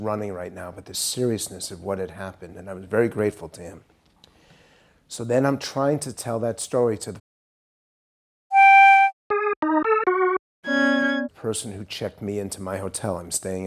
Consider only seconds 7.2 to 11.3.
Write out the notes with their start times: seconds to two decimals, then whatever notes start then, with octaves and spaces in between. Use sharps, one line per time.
8.52 G5
9.30 G#4
9.62 D#4
9.84 A4
10.07 F#4
10.67 B3 C#4 D5 G#6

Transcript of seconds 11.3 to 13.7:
person who checked me into my hotel. I'm staying